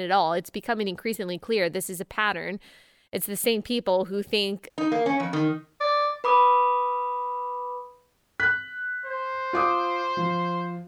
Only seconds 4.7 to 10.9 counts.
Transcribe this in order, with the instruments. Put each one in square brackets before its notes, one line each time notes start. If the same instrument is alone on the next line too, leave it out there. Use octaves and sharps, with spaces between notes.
[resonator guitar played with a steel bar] D#4
A#3
C#4
F2
D#3
[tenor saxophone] D5
[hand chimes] B4 B5 D6 D#6
[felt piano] F#6 B6
[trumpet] C5
[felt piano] F4 D6 D#6
F3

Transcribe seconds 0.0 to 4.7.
at all. It's becoming increasingly clear this is a pattern it's the same people who think